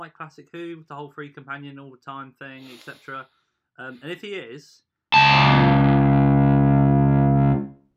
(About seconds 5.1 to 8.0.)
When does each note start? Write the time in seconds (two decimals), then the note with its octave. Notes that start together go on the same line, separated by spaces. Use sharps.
5.14 C#2 A5